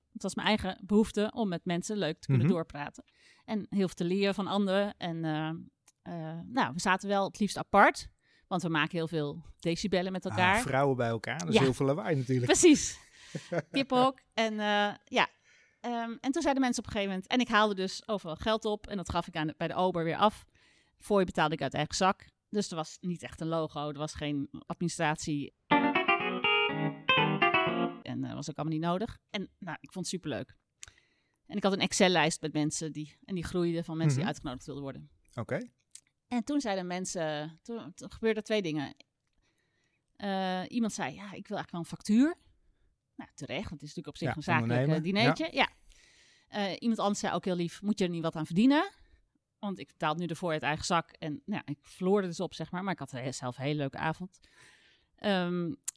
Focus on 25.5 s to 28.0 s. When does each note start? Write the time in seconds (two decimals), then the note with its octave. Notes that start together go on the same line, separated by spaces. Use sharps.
25.71 F#3 A#3 C#4 D4
25.84 D4
25.95 E4 F#4
26.08 F4 G4
26.20 F#3 B3 F#4 G#4
26.44 G#4 A#4
26.69 D#3 G#3 C#4
27.09 C5
27.17 D#3 G3 B3 A4 B4
27.42 F4 G4
27.54 E4 F#4
27.66 F3 A#3 C#4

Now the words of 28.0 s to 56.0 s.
En dat was ook allemaal niet nodig. En nou, ik vond het superleuk. En ik had een Excel-lijst met mensen die... En die groeide van mensen Mhm. die uitgenodigd wilden worden. Oké. En toen zeiden mensen, toen, toen gebeurden twee dingen. Eh, iemand zei, ja, ik wil eigenlijk wel een factuur. Nou, terecht, want het is natuurlijk op zich Ja, een zakelijk ondernemen, dinertje. Ja. Eh, iemand anders zei ook heel lief, moet je er niet wat aan verdienen? Want ik betaal nu ervoor uit eigen zak. En nou, ja, ik verloor er dus op, zeg maar. Maar ik had zelf een hele leuke avond. Ehm,